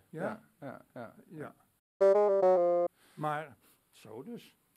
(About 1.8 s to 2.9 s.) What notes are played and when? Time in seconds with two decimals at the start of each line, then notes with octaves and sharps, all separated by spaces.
2.01 G3
2.14 G#3
2.28 G3
2.42 F#3
2.56 F3